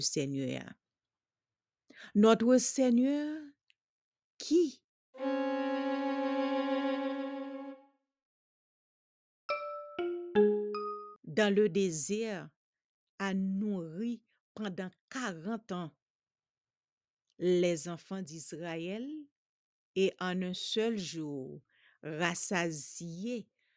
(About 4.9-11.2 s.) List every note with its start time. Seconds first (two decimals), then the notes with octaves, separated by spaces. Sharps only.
5.16 C4 C#4
9.49 D5 E6
9.99 F4
10.35 G#3 G#4
10.74 D#6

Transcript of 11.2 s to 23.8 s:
dans le désert a nourri pendant 40 ans les enfants d'Israël et en un seul jour rassasié